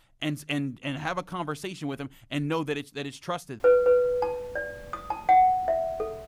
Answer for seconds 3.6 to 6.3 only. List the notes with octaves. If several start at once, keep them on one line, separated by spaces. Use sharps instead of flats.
B4
B4
A5
D5
D#6
A5
F#5
E5
A4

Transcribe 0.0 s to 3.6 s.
and and and have a conversation with him and know that it's that it's trusted